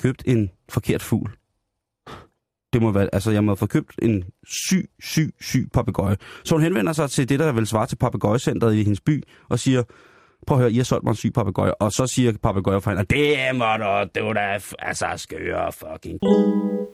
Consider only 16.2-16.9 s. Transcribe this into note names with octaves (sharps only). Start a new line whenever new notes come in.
G3 G#3 D#4 G#4 B4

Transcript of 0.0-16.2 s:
købt en forkert fugl. Det må være, altså jeg må have fået købt en syg, syg, syg papegøje. Så hun henvender sig til det, der vil svare til papegøjecentret i hendes by, og siger, prøv at høre, I har solgt mig en syg papegøje. Og så siger papegøjeforhandler, det må du, du da, altså skøre fucking